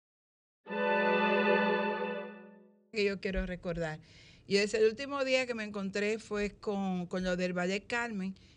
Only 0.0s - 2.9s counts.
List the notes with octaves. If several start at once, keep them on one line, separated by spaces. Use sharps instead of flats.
F#3 G#3 G#4 B4 D5 A5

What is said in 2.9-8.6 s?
que yo quiero recordar. Y desde el último día que me encontré fue con, con lo del Ballet Carmen,